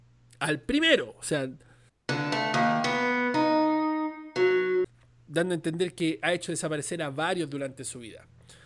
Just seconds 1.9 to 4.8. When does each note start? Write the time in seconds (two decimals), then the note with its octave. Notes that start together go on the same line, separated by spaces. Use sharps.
2.09 D3
2.32 A3
2.54 D#2
2.84 B3
3.34 D#4
4.36 F#3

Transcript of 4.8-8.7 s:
dando a entender que ha hecho desaparecer a varios durante su vida.